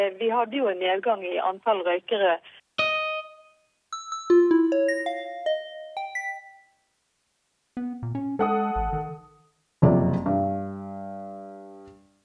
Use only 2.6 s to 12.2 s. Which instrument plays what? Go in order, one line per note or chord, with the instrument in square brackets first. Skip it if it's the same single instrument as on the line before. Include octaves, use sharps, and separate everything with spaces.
[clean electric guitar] D#5
[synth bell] E6
E6
F4
E4
C#5
A#6
F5
D#5
G5
B6
[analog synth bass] B3
A#2
C#4
[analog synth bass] G#3 [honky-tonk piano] A4 F#5 D#6
[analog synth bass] A1
D#3
[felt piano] F#1 F2 C3 D5
G2